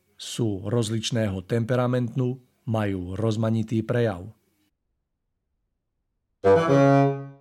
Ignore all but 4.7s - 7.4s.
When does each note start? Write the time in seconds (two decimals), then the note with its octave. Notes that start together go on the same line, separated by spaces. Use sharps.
6.44 G2
6.56 E3
6.68 C#3